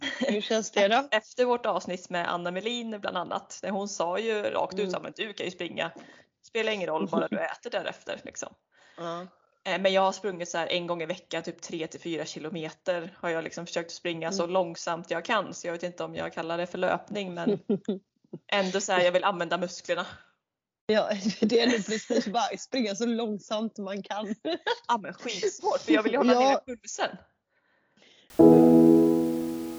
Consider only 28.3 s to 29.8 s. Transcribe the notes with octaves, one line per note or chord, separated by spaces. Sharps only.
E3 B3 E4 G#4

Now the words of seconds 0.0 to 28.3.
Hur känns det då? Efter vårt avsnitt med Anna Melin bland annat. Hon sa ju rakt ut Mm. att men du kan ju springa. Spelar ingen roll bara du äter därefter. Liksom. Ja. Eh, Men jag har sprungit så här en gång i veckan, typ 3 till 4 kilometer har jag liksom försökt springa så Mm. långsamt jag kan. Så jag vet inte om jag kallar det för löpning men ändå så här, jag vill använda musklerna. ja, det är nog precis bara springa så långsamt man kan. Ja men skitsvårt för jag vill ju hålla Ja. nere pulsen.